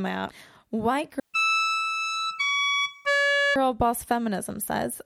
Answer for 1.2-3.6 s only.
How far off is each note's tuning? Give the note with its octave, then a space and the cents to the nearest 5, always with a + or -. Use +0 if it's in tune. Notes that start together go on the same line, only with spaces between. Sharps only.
E6 -5
C#6 +35
C#5 +40